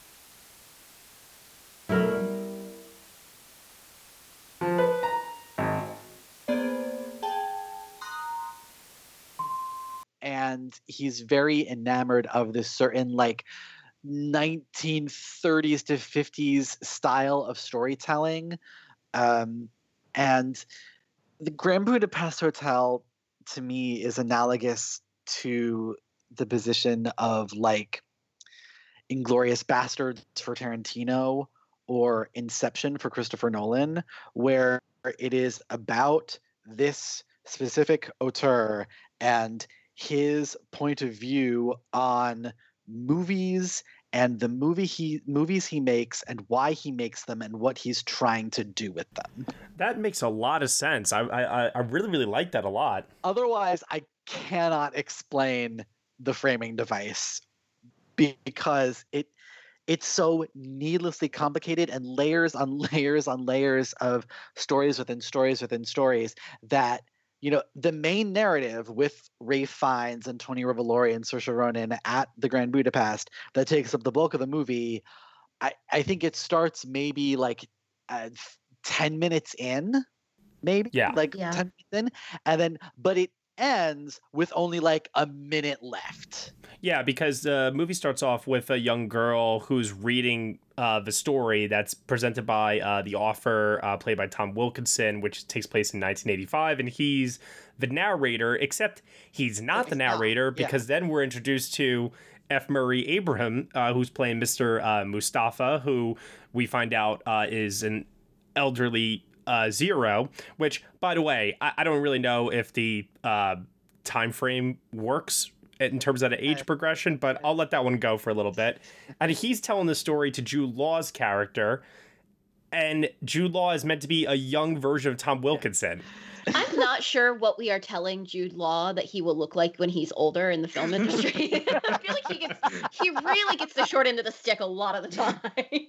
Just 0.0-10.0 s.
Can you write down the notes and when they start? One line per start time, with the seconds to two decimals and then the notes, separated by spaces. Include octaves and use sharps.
1.89 B2 F#3 A3 E4 A#4
2.11 G3
4.61 F3
4.78 B4
5.03 A#5
5.58 G#1
6.48 A#3 B3 G#4 C5 D5
7.22 G#4 G5 A5
8.01 A#5 C6 D#6 F#6
9.39 C6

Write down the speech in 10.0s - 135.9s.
and he's very enamored of this certain like 1930s to 50s style of storytelling. Um, and the Grand Budapest Hotel to me is analogous to the position of like Inglourious Basterds for Tarantino or Inception for Christopher Nolan, where it is about this specific auteur and his point of view on movies and the movie he movies he makes and why he makes them and what he's trying to do with them. That makes a lot of sense. I I, I really really like that a lot. Otherwise, I cannot explain the framing device because it it's so needlessly complicated and layers on layers on layers of stories within stories within stories that you know, the main narrative with Ralph Fiennes and Tony Revolori and Saoirse Ronan at the Grand Budapest that takes up the bulk of the movie, I, I think it starts maybe like uh, 10 minutes in, maybe yeah. like yeah. 10 minutes in. And then, but it ends with only like a minute left. Yeah, because the movie starts off with a young girl who's reading uh, the story that's presented by uh, the author, uh, played by Tom Wilkinson, which takes place in 1985, and he's the narrator. Except he's not the narrator because yeah. then we're introduced to F. Murray Abraham, uh, who's playing Mr. Uh, Mustafa, who we find out uh, is an elderly uh, Zero, which, by the way, I, I don't really know if the uh, time frame works in terms of the age progression, but I'll let that one go for a little bit. And he's telling the story to Jude Law's character, and Jude Law is meant to be a young version of Tom Wilkinson. I'm not sure what we are telling Jude Law that he will look like when he's older in the film industry. I feel like he gets he really gets the short end of the stick a lot of the time.